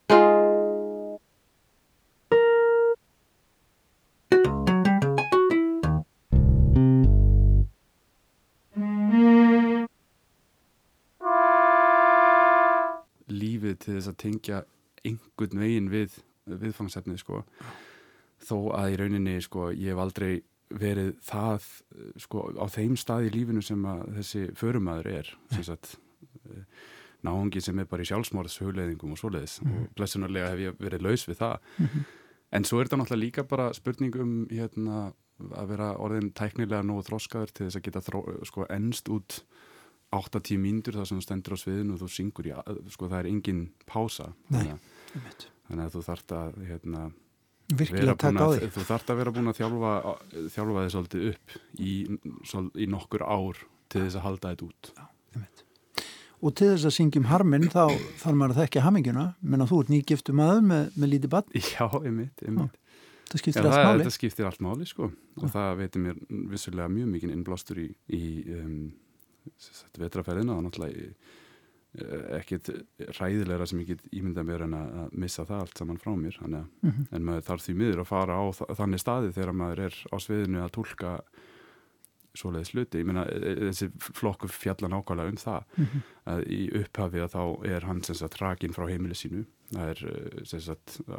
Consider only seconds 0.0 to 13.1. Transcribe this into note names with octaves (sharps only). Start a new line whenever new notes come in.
G#3 D#4 F4
A#4
F#4
C#2
F#3
G3
C#3
G#5
F#4
E4
D#2
D1 C2
C3
G1
G#3
A#3
E4 F4 D6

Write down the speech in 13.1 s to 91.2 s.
lífið til þess að tengja einhvern veginn við viðfangsefnið sko þó að í rauninni sko ég hef aldrei verið það sko á þeim stað í lífinu sem að þessi förumæður er sagt, náðungi sem er bara í sjálfsmórðs hugleðingum og svoleiðis mm -hmm. og blessunarlega hef ég verið laus við það mm -hmm. en svo er þetta náttúrulega líka bara spurning um hérna að vera orðin tæknilega nógu þróskaður til þess að geta þró, sko ennst út 8-10 mínútur þar sem þú stendur á sviðinu og þú syngur í, sko það er engin pása Nei, þannig að þú þart að hérna, virkilega taka á því. þú þart að vera búin að þjálfa, þjálfa þið svolítið upp í, í nokkur ár til þess að halda þetta út. Já, og til þess að syngjum harminn þá þarf maður að þekkja hamminguna menn að þú ert nýgiftu maður með, með lítið bann Já, einmitt, einmitt. það skiptir Já, allt máli. það skiptir allt máli sko. og það veitir mér vissulega mjög mikið innblástur í, í um, vetraferðina og náttúrulega Eh, ekkit ræðilegra sem ég get ímynda mér en að missa það allt saman frá mér mm -hmm. en maður þarf því miður að fara á þannig staði þegar maður er á sviðinu að tólka svoleiði sluti, ég meina e, e, þessi flokku fjalla nákvæmlega um það mm -hmm. að í upphafi að þá er hann sem sagt rakin frá heimili sínu það er e, sem sagt